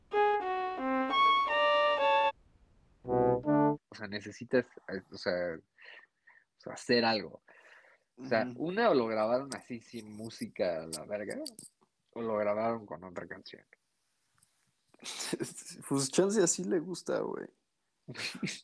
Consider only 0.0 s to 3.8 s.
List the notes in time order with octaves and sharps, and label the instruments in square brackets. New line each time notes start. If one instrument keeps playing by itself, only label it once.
[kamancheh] G#4
F#4
C4
C#6
D5 A#5
C#5 A5
[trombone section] C2 B2
D3 A3 D4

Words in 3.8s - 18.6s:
o sea, necesitas, eh, o sea, o sea, hacer algo. O sea, una o lo grabaron así sin música a la verga, o lo grabaron con otra canción. Pues chance así le gusta, güey. Muy,